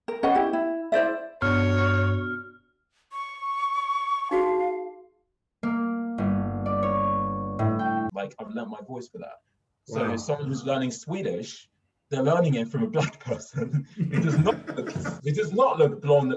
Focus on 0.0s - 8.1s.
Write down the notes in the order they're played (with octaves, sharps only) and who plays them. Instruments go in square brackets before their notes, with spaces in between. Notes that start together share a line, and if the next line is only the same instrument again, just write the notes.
[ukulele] A#4
C#4 B4 D#5 F#5
E4 G4
E4
E4 C5 D5 E5
[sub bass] G2 [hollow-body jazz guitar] B2 D4 [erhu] C#5 [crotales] F6
[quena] C#6
[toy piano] D#4 F#4 G#4 [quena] F5
[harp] A#3
G1
D5
C#5
A2
G5